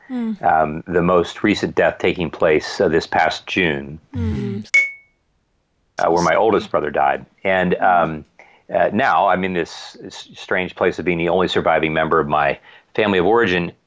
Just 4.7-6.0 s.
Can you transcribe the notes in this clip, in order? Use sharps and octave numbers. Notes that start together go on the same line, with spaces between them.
C#7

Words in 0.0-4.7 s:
Mm. Um, the most recent death taking place uh, this past June, mm.